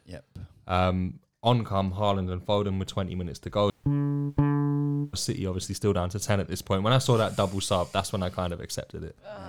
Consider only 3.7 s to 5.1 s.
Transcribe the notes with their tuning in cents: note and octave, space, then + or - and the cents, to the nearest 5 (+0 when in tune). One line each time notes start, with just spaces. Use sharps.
D3 -45
D3 -30